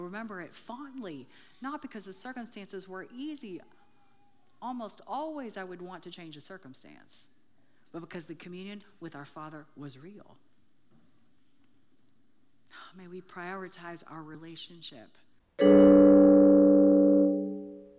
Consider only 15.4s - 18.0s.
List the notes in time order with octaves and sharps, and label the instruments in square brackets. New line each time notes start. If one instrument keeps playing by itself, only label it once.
[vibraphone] G3 D4 G#4 A4 B4 C#5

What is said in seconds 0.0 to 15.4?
remember it fondly, not because the circumstances were easy. Almost always I would want to change the circumstance but because the communion with our Father was real. Oh, may we prioritize our relationship